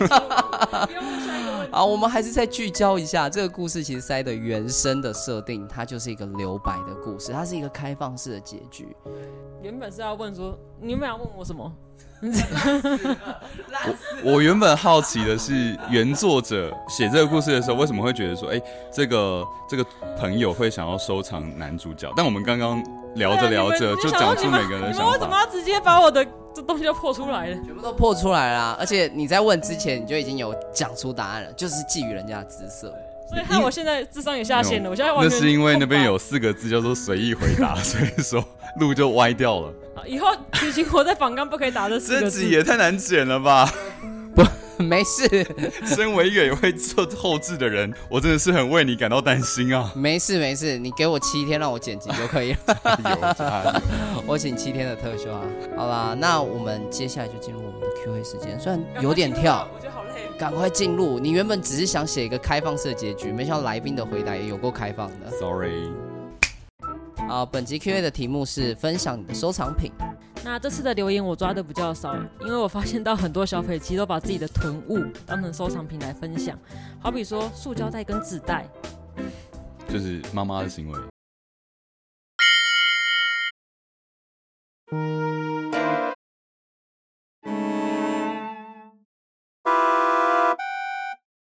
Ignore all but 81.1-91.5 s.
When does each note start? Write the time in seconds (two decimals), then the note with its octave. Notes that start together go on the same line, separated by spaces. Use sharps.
82.39 F6 A#6 C7 C#7 F#7 G7
84.92 D#3 A#4
85.73 A#3 D4 E4 B4 C5 F5
87.46 C#3 G#3 A3 D#4 A5
89.66 E4 F4 G4 B4 E5 F5
90.59 F#5 G5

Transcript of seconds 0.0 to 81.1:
不用问下一个好，我们还是再聚焦一下这个故事。其实塞的原生的设定，它就是一个留白的故事，它是一个开放式的结局。原本是要问说，你有没有要问我什么？我 我原本好奇的是，原作者写这个故事的时候，为什么会觉得说，哎、欸，这个这个朋友会想要收藏男主角？但我们刚刚聊着聊着，就讲出每个人的想法。为什么要直接把我的？这东西就破出来了，全部都破出来了。而且你在问之前，你就已经有讲出答案了，就是觊觎人家的姿色。所以害我现在智商也下线了。我现在完全那是因为那边有 四个字叫做随意回答， 所以说路就歪掉了。以后提醒我在访纲不可以打这四个字。这集也太难剪了吧？没事，身为一个也会做后置的人，我真的是很为你感到担心啊。没事没事，你给我七天让我剪辑就可以了。我请七天的特休啊。好啦，那我们接下来就进入我们的 Q A 时间，虽然有点跳，我觉得好累。赶快进入，你原本只是想写一个开放式的结局，没想到来宾的回答也有够开放的。Sorry。好，本集 Q A 的题目是分享你的收藏品。那这次的留言我抓的比较少，因为我发现到很多小匪其实都把自己的囤物当成收藏品来分享，好比说塑胶袋跟纸袋，就是妈妈的行为。